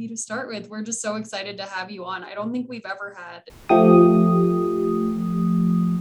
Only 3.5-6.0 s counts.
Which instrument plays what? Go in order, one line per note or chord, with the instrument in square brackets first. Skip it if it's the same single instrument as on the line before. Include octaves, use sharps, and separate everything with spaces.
[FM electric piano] F3 A3 G4 D#6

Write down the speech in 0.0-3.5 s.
you to start with. We're just so excited to have you on. I don't think we've ever had